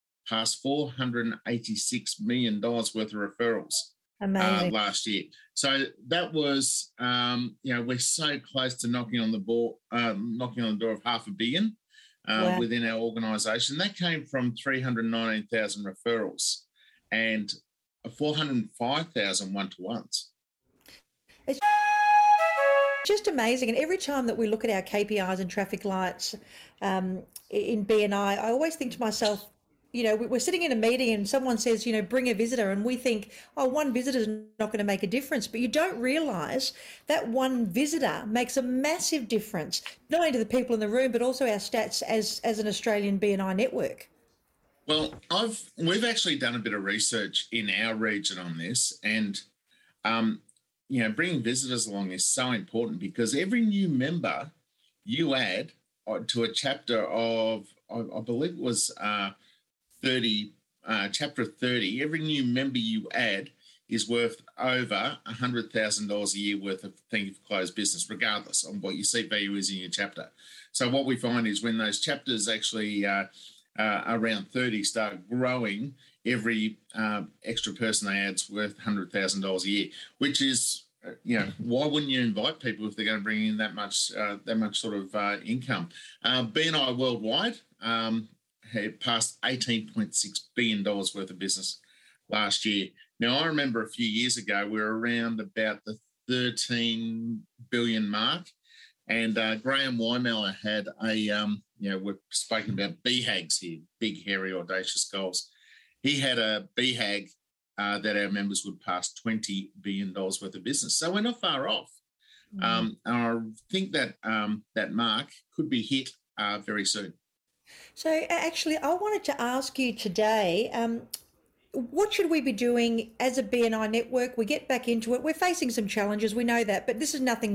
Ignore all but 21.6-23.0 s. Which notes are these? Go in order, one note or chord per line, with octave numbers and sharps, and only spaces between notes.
G#5
E5
C#5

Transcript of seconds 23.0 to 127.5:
just amazing. And every time that we look at our KPIs and traffic lights um, in BNI, I always think to myself, you know, we're sitting in a meeting and someone says, you know, bring a visitor, and we think, oh, one visitor is not going to make a difference. But you don't realize that one visitor makes a massive difference, not only to the people in the room, but also our stats as, as an Australian BNI network. Well, I've we've actually done a bit of research in our region on this, and um, you know, bringing visitors along is so important because every new member you add uh, to a chapter of, I, I believe it was. Uh, 30, uh, chapter 30, every new member you add is worth over $100,000 a year worth of thing you for closed business, regardless on what your seat value is in your chapter. So what we find is when those chapters actually uh, uh, around 30 start growing, every uh, extra person they add is worth $100,000 a year, which is uh, you know why wouldn't you invite people if they're going to bring in that much uh, that much sort of uh, income uh, bni worldwide um, had passed $18.6 billion worth of business last year. Now, I remember a few years ago, we were around about the 13 billion mark. And uh, Graham Weihmiller had a, um, you know, we're speaking about BHAGs here, big, hairy, audacious goals. He had a BHAG uh, that our members would pass $20 billion worth of business. So we're not far off. Mm. Um, and I think that um, that mark could be hit uh, very soon. So, actually, I wanted to ask you today um, what should we be doing as a BNI network? We get back into it. We're facing some challenges, we know that, but this is nothing